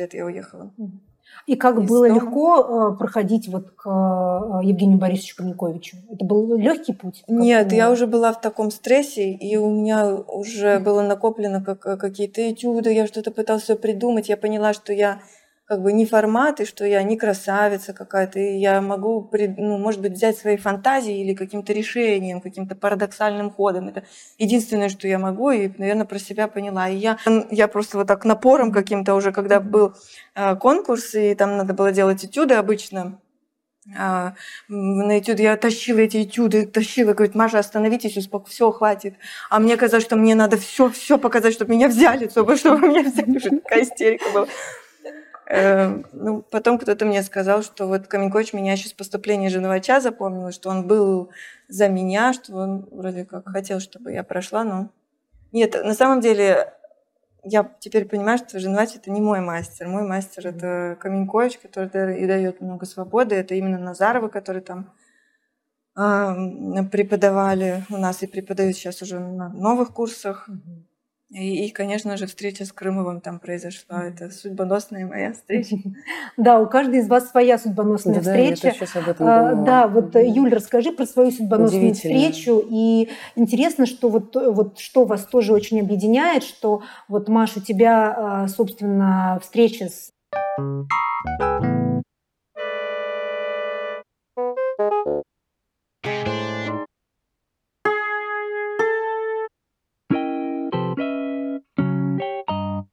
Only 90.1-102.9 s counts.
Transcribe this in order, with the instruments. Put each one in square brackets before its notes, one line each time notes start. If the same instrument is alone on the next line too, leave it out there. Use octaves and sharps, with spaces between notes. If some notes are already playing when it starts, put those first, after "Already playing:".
[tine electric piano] D5 G5
C#3
A#5 B5 C#6 D#6 E6 C7
D#2 F#5
C#2 G#4 B4 G5 G#5 E6
A2 C#3 E3 A3 B3
[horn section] G#3 A3 B4 D5
[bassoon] B3
C5
G#3
G#4
D2
[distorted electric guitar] C3 [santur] G#3 G5
[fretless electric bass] A2 [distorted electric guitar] D4 [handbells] C5 C6
[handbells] D#4 D5 C6
[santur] G#4
A4
[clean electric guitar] C#4 E4 A#4 D#5 G5
C3 F3 G4 A4 B4 C5
C#4 B4 D#5 E5
C#3 F#3 C#4
G4 C#5 G5
G2 D#5 A#5